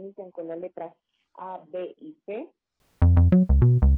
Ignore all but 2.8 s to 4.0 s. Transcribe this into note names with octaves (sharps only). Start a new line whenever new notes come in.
F2
F2
F#3
C#2
B2
C#2